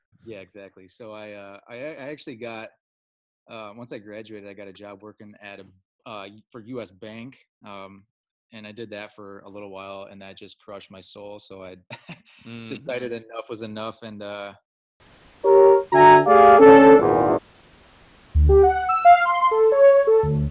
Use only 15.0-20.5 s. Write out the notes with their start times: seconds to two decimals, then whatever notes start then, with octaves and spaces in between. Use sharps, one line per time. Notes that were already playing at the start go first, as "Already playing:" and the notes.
15.45 G4 A#4 C#5
15.93 D3 F#4 E5 G#5 A#5
16.25 A3 G4 G#4 D5 F5
16.59 D2 C#4 D4 A4
16.99 G#1 E2 A#2
18.35 D2
18.49 G4
18.63 F#5
18.89 E6
19.05 F5
19.25 C6
19.51 A4
19.72 C#5
20.07 A4
20.23 D2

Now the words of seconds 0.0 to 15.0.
Yeah, exactly. So I uh, I, I actually got uh, once I graduated, I got a job working at a uh, for U.S. Bank, um, and I did that for a little while, and that just crushed my soul. So I mm. decided enough was enough, and uh,